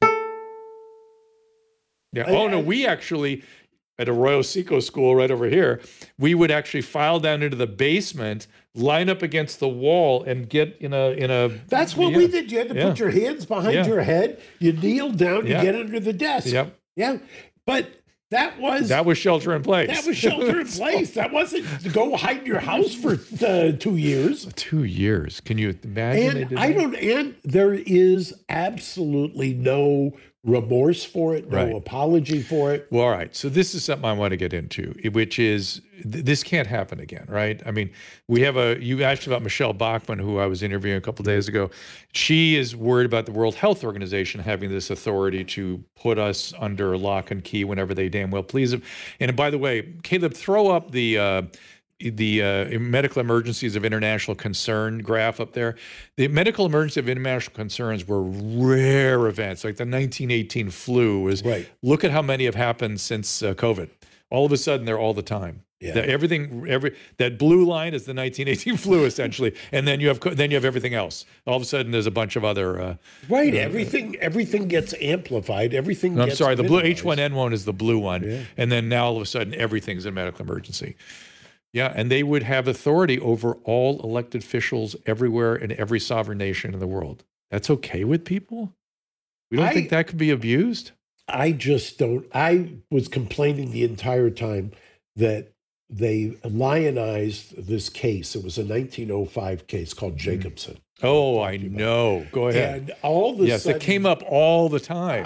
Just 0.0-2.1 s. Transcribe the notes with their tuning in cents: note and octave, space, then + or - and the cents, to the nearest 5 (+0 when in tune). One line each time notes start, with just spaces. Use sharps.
A4 +15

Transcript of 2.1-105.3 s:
Yeah. Oh no, we actually at Arroyo Seco School right over here, we would actually file down into the basement, line up against the wall, and get in a in a. That's what yeah. we did. You had to yeah. put your hands behind yeah. your head. You kneel down. You get under the desk. Yep. Yeah, but that was that was shelter in place. That was shelter in place. that wasn't to go hide in your house for uh, two years. Two years. Can you imagine? And I don't. And there is absolutely no remorse for it, no right. apology for it. Well, all right. So this is something I want to get into, which is th- this can't happen again, right? I mean, we have a you asked about Michelle Bachmann, who I was interviewing a couple days ago. She is worried about the World Health Organization having this authority to put us under lock and key whenever they damn well please them. And by the way, Caleb, throw up the. Uh, the uh, medical emergencies of international concern graph up there. The medical emergency of international concerns were rare events, like the 1918 flu was. Right. Look at how many have happened since uh, COVID. All of a sudden, they're all the time. Yeah. That everything, every that blue line is the 1918 flu essentially, and then you have then you have everything else. All of a sudden, there's a bunch of other uh, right. Uh, everything everything gets amplified. Everything. I'm sorry. The blue H1N1 is the blue one, yeah. and then now all of a sudden everything's a medical emergency. Yeah, and they would have authority over all elected officials everywhere in every sovereign nation in the world. That's okay with people. We don't I, think that could be abused. I just don't. I was complaining the entire time that they lionized this case. It was a 1905 case called mm-hmm. Jacobson. Oh, I know. Go ahead. And all the yes, it came up all the time.